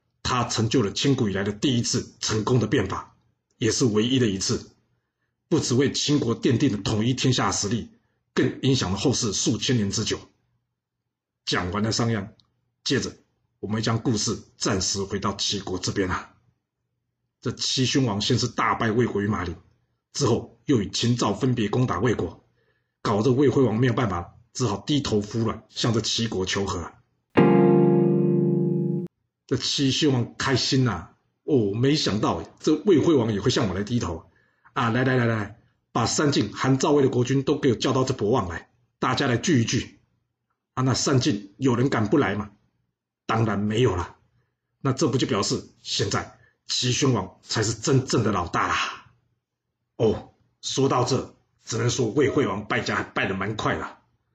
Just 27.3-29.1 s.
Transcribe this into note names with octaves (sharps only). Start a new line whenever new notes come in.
D3 F3 G3 A#3 C#4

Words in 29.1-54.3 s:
这齐宣王开心呐，哦，没想到这魏惠王也会向我来低头啊！来来来来，把三晋韩赵魏的国君都给我叫到这博望来，大家来聚一聚。啊，那三晋有人敢不来吗？当然没有了。那这不就表示现在齐宣王才是真正的老大啦？哦，说到这，只能说魏惠王败家败得蛮快的，